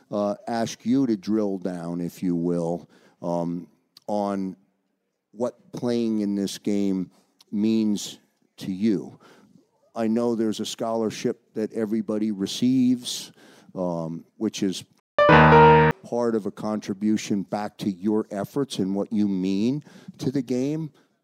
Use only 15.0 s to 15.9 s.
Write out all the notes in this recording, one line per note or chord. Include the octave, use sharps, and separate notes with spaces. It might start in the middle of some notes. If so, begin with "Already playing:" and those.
D5
D#2 D#3 B4
A#4